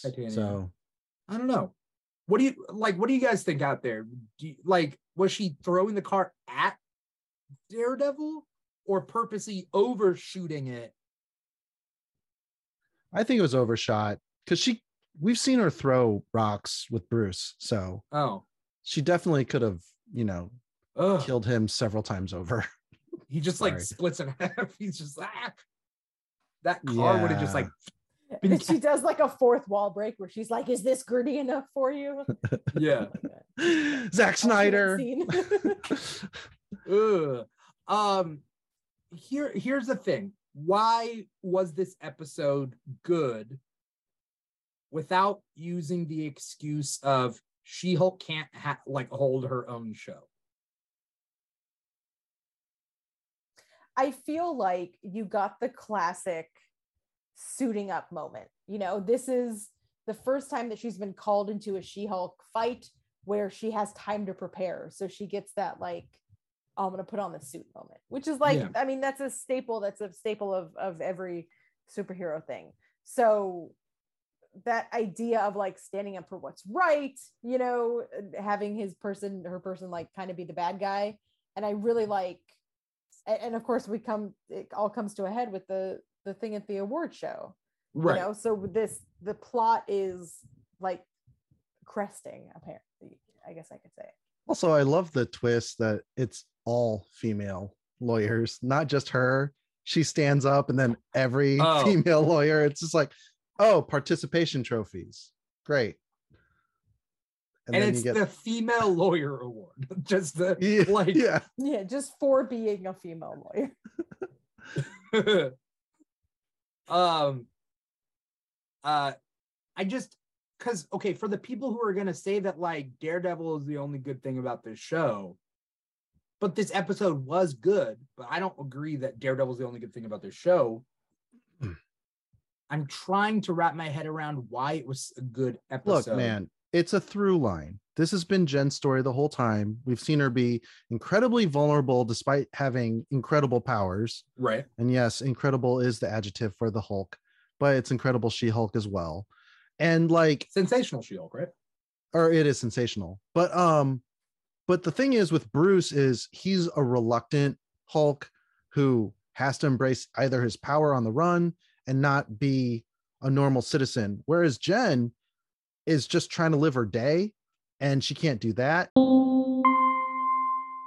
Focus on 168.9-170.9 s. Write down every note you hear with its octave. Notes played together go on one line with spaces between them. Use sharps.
C4
C6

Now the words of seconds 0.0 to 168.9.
Titania. So I don't know. What do you like? What do you guys think out there? Do you, like, was she throwing the car at Daredevil or purposely overshooting it? I think it was overshot because she. We've seen her throw rocks with Bruce, so Oh, she definitely could have, you know, Ugh. killed him several times over. he just like splits in half. He's just ah. That car would have just like And she does like a fourth wall break where she's like, Is this gritty enough for you? yeah. Zack Snyder. Scene. Um, here here's the thing. Why was this episode good without using the excuse of She-Hulk can't ha- like hold her own show? I feel like you got the classic suiting up moment. You know, this is the first time that she's been called into a She Hulk fight where she has time to prepare. So she gets that, like, oh, I'm going to put on the suit moment, which is like, Yeah. I mean, that's a staple. That's a staple of, of every superhero thing. So that idea of like standing up for what's right, you know, having his person, her person like kind of be the bad guy. And I really like, and, and of course we come, it all comes to a head with the the thing at the award show. You know, so this the plot is like cresting, apparently. I guess I could say. Also, I love the twist that it's all female lawyers, not just her. She stands up, and then every Oh. female lawyer. It's just like, oh, participation trophies, great. and, then it's the female lawyer award. Just the yeah, like yeah. Yeah, just for being a female lawyer. um uh i just because okay for the people who are going to say that like daredevil is the only good thing about this show but this episode was good but i don't agree that daredevil is the only good thing about this show Hmm. i'm trying to wrap my head around why it was a good episode Look, man, it's a through line. This has been Jen's story the whole time. We've seen her be incredibly vulnerable despite having incredible powers. right And yes, incredible is the adjective for the Hulk, but it's incredible She Hulk as well. And like, sensational shield right or it is sensational. But um, but the thing is with Bruce is he's a reluctant Hulk who has to embrace either his power on the run and not be a normal citizen. Whereas Jen is just trying to live her day and she can't do that.